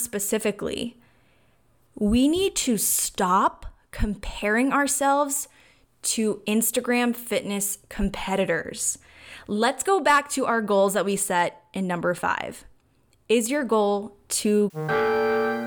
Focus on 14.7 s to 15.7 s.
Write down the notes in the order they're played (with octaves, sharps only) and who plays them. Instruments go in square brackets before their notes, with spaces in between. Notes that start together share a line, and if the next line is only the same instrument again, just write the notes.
[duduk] D#3
[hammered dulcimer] A#2 G#5 [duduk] A4 [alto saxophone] G5